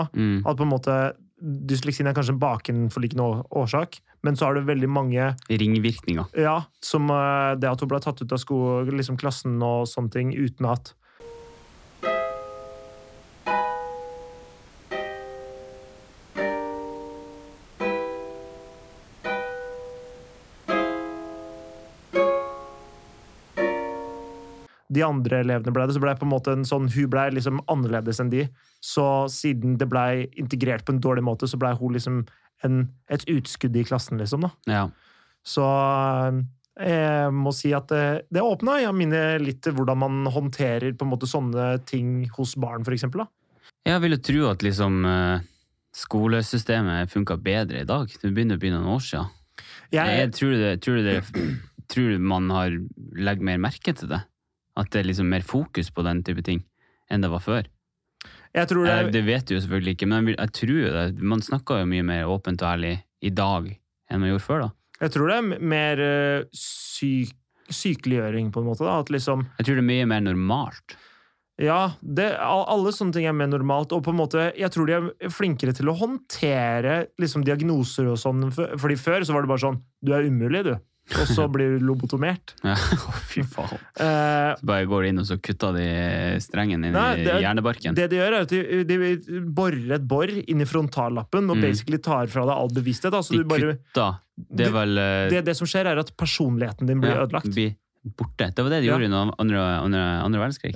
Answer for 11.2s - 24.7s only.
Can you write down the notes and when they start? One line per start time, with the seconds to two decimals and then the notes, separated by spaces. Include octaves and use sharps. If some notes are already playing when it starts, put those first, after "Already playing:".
Already playing: A#4
12.03 G#4 C5 E5
13.46 B4 D#5 G#5 B5
14.91 G4 C5 D#5
16.35 D4 G4 A#4 D5
17.80 E4 G4 B4
19.24 B4 D#5 G5 B5
20.68 E4 G#4 C5 F5
22.13 F4 G#4 C#5
23.57 C#4 F4 A#4 D5